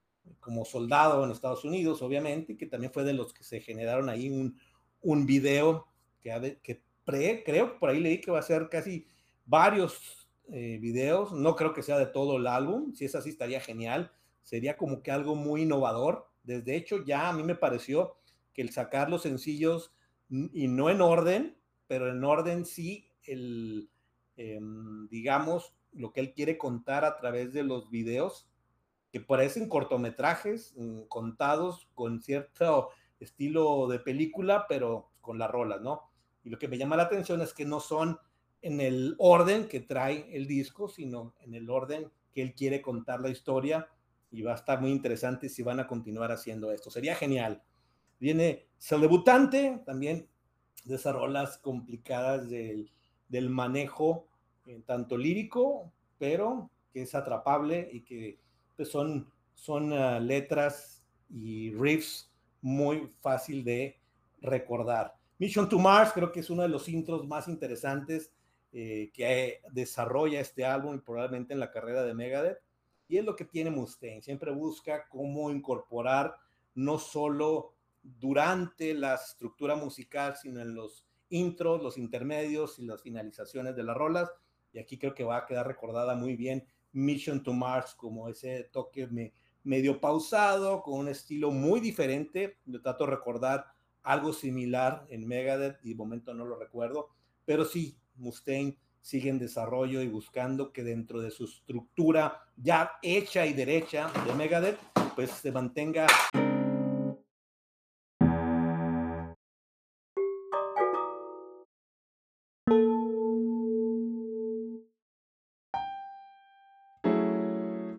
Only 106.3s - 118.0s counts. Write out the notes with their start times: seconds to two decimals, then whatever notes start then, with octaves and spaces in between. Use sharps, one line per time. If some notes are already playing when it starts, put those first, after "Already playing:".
106.34 C#3 G#3 C4 D4 A#4
108.21 E2
110.17 G4
110.52 D5 D#5 A#5 C6 D6 D#6
110.76 F#4 A4 B4 D5 F5 G#5
110.93 E4 A#5 D6 D#6
112.67 A#3 A4
115.74 G5
117.04 F#3 A3 C#4 E4 G#4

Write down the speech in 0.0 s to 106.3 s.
como soldado en Estados Unidos, obviamente, que también fue de los que se generaron ahí un, un video que, que pre, creo, por ahí leí que va a ser casi varios eh, videos, no creo que sea de todo el álbum, si es así estaría genial, sería como que algo muy innovador. Desde hecho, ya a mí me pareció que el sacar los sencillos, y no en orden, pero en orden sí, el, em, digamos, lo que él quiere contar a través de los videos, que parecen cortometrajes mm, contados con cierto estilo de película, pero con las rolas, ¿no? Y lo que me llama la atención es que no son en el orden que trae el disco, sino en el orden que él quiere contar la historia y va a estar muy interesante si van a continuar haciendo esto. Sería genial. Viene el debutante, también de esas complicadas del, del manejo, en tanto lírico, pero que es atrapable y que pues, son, son uh, letras y riffs muy fácil de recordar. Mission to Mars creo que es uno de los intros más interesantes eh, que desarrolla este álbum y probablemente en la carrera de Megadeth. Y es lo que tiene Mustaine. Siempre busca cómo incorporar no solo durante la estructura musical, sino en los intros, los intermedios y las finalizaciones de las rolas. Y aquí creo que va a quedar recordada muy bien Mission to Mars como ese toque medio pausado, con un estilo muy diferente. Yo trato de recordar algo similar en Megadeth y de momento no lo recuerdo, pero sí, Mustaine sigue en desarrollo y buscando que dentro de su estructura ya hecha y derecha de Megadeth, pues se mantenga